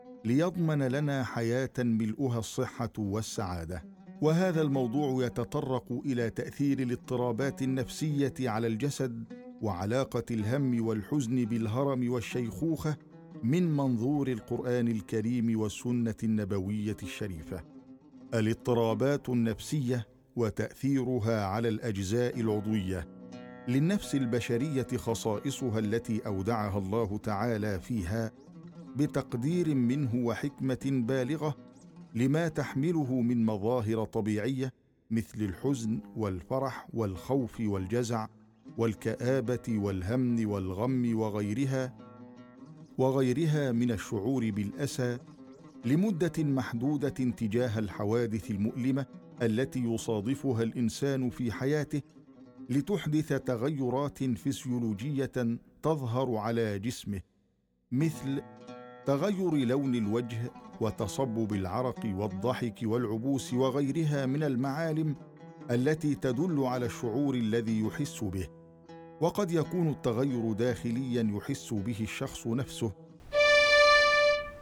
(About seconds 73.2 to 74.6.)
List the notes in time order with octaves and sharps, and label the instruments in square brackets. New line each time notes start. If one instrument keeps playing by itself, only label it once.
[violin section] D5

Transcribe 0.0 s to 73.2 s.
ليضمن لنا حياة ملؤها الصحة والسعادة. وهذا الموضوع يتطرق إلى تأثير الاضطرابات النفسية على الجسد وعلاقة الهم والحزن بالهرم والشيخوخة من منظور القرآن الكريم والسنة النبوية الشريفة. الاضطرابات النفسية وتأثيرها على الأجزاء العضوية للنفس البشرية خصائصها التي أودعها الله تعالى فيها بتقدير منه وحكمة بالغة لما تحمله من مظاهر طبيعية مثل الحزن والفرح والخوف والجزع والكآبة والهم والغم وغيرها وغيرها من الشعور بالأسى لمدة محدودة تجاه الحوادث المؤلمة التي يصادفها الإنسان في حياته لتحدث تغيرات فسيولوجية تظهر على جسمه مثل تغير لون الوجه وتصبب العرق والضحك والعبوس وغيرها من المعالم التي تدل على الشعور الذي يحس به. وقد يكون التغير داخليا يحس به الشخص نفسه